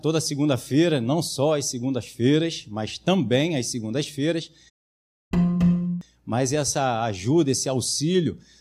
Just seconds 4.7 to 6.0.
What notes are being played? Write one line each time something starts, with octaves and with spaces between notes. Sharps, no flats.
F3
F3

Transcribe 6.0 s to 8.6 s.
mas essa ajuda, esse auxílio